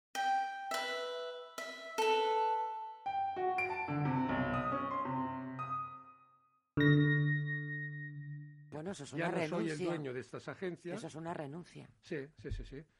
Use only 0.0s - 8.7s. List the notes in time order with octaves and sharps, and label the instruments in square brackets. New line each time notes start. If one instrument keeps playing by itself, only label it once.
[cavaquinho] G5
B4 E5
E5
A4 B4
[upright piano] G5
F#4
D7
A5
D3
C3
B1
D#6
C#4
C6
C3
D#6
[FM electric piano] D3 A#6